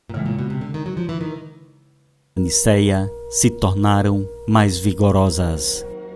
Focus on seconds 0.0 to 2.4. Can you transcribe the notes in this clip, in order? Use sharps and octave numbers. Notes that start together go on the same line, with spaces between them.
A#2
A2 C#3 E3 G#3
A#2
B2
C3
D3
D#3
F#3
F3
E3
D#3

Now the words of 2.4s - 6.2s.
Niceia se tornaram mais vigorosas.